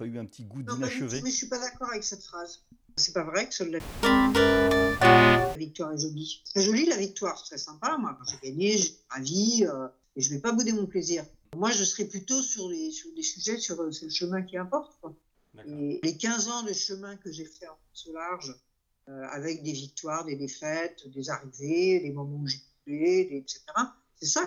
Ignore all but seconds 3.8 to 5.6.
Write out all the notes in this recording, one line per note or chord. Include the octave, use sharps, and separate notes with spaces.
G#3 C4 A#4 D5 B5
F#2 A#4 B4 D5
D5
A#2 G#3 B3 F#4 G4 C#5 D5 F#5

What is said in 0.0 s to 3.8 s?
eu un petit goût d'inachevé? Mais je suis pas d'accord avec cette phrase. C'est pas vrai que seule la